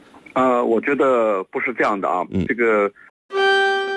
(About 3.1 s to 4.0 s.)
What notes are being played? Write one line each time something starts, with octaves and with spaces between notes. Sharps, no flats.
G4 G5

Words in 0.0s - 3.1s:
呃，我觉得不是这样的啊。嗯这个